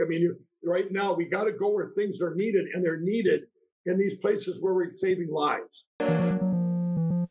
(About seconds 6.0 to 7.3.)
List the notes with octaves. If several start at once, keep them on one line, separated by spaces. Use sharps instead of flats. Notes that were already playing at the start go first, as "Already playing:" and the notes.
Already playing: F#3 A#3 D4
E3
F3
F#3
F#3
F3
E3
F3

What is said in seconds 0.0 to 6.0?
I mean, you, right now we got to go where things are needed and they're needed in these places where we're saving lives.